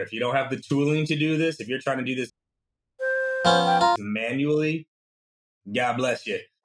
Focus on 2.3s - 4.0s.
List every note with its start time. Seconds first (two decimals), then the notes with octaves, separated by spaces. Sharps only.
3.00 C5
3.45 F3 B3 C#4
3.66 G5
3.81 F4 A#5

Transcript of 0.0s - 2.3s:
If you don't have the tooling to do this, if you're trying to do this